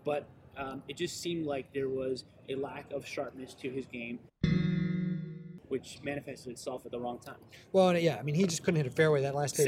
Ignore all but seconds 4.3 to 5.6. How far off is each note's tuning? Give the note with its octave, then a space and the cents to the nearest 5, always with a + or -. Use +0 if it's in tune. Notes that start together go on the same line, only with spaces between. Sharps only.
D#3 +25 F#3 -40